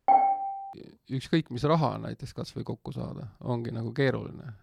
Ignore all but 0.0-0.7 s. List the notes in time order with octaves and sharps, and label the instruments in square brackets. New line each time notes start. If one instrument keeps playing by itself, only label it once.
[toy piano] G5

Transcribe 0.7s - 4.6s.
ükskõik mis raha näiteks kas või kokku saada, ongi nagu keeruline.